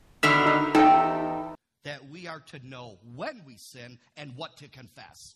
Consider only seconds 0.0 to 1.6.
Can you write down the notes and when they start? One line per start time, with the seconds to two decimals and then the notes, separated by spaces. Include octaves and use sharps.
0.23 B2 D3 D#3 E5 F6
0.46 D#4
0.75 E2 D#4 G4 A4 G5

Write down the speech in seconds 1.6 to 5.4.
that we are to know when we sin and what to confess.